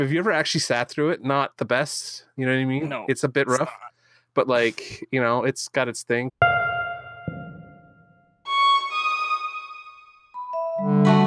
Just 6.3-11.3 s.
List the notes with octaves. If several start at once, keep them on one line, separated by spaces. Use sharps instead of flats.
F5
C#6
D#6
B5
E5
D3 G3
A3 F#4 B4